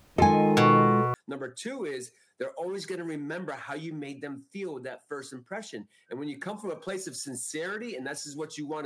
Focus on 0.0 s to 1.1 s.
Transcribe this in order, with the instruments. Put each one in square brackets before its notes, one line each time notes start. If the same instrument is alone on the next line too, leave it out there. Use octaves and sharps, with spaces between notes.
[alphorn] D#3 [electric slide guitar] G#3 F4 D#5 [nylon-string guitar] A4 G#5
[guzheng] B2